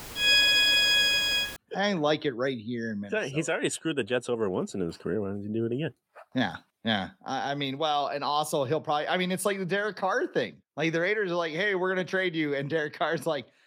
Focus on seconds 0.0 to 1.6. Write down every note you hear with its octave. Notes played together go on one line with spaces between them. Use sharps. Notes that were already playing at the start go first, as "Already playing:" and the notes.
G#6 D#7